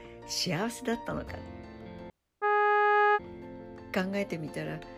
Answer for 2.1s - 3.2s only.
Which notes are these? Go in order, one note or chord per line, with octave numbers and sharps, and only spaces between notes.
G#4